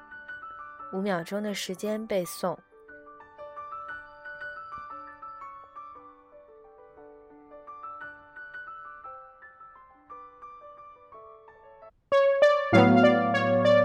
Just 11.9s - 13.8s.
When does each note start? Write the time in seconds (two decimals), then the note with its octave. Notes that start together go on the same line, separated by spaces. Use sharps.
12.12 C#5
12.42 D5
12.72 A2 F#3 B3 F5
12.96 F5
13.03 D5
13.34 C#5
13.65 D5